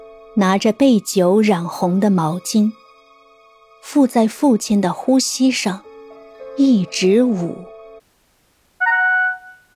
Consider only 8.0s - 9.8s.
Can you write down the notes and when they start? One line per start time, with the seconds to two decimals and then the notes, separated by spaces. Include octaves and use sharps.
8.81 F#5
8.86 A#5
8.91 F#5